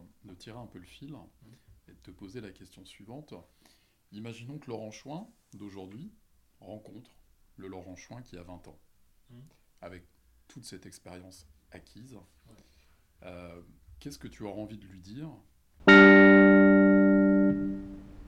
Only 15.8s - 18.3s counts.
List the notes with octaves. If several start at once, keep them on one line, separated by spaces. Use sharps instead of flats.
G3 D4 F6 A#6 C#7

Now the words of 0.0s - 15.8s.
de, tirer un peu le fil et de te poser la question suivante. Imaginons que Laurent Chouin d'aujourd'hui rencontre le Laurent Chouin qui a 20 ans, mmh. avec toute cette expérience acquise. Euh, qu'est-ce que tu auras envie de lui dire